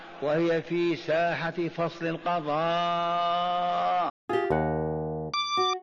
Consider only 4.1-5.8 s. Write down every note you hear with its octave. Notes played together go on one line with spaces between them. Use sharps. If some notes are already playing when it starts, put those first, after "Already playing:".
F4 G4 G#4
D#2 A#3 F#5
D6
F#4